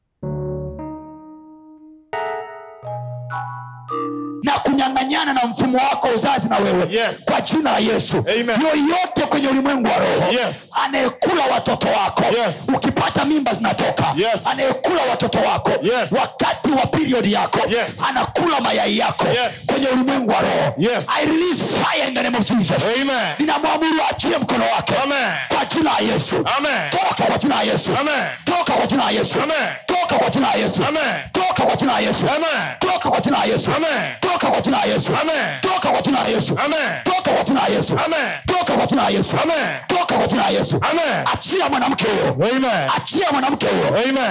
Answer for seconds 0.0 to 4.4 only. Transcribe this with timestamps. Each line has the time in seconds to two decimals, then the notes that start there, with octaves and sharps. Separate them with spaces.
0.23 D2 F#3
0.79 D#4
2.13 G#4 A4 E5 F#5 A#5
2.83 B2 D#5 G#5
3.30 G5 G#5 B5 C#6 E6 F#6
3.89 D4 E4 A#4 D6 D#6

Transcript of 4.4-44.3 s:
na kunyang'anyana na mfumo wako uzazi na wewe Yes. kwa jina la yesu yoyote kwenye ulimwengu wa roho Yes. anayekula watoto wako Yes. ukipata mimba zinatoka Yes. anayekula watoto wako Yes. wakati wa period yako Yes. anakula mayai yako Yes. kwenye ulimwengu wa roho Yes. I release fire in the name of Jesus. Amen. Ninamwamuru achie mkono wake Amen. kwa jina ya yesu toka kwa jina ya yesu toka kwa jina ya yesu toka kwa jina ya yesu toka kwa jina ya yesu toka kwa jina ya yesu toka kwa jina ya yesu toka kwa jina ya yesu toka kwa jina ya yesu toka kwa jina ya yesu toka kwa jina ya yesu achia mwanamke huyo achia mwanamke huyo